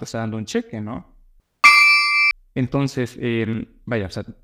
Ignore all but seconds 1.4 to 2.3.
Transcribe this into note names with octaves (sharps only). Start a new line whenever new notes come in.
D6 C7 D7